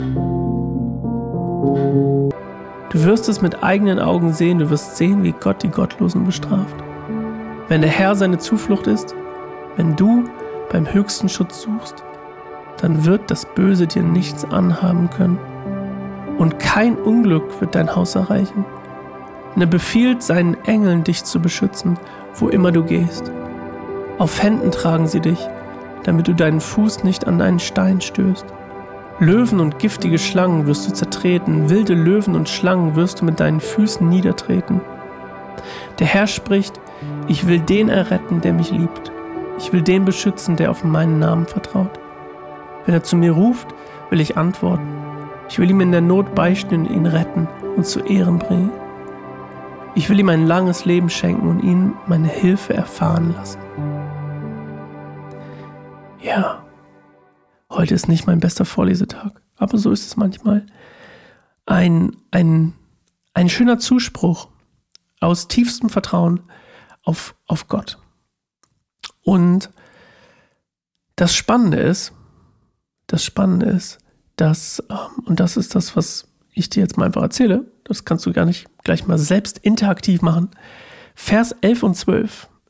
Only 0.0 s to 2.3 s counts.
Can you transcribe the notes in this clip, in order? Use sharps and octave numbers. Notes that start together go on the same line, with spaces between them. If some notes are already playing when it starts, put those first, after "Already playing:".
Already playing: C2
F3
A#3
A#2
A#3
F3
C#3
C#3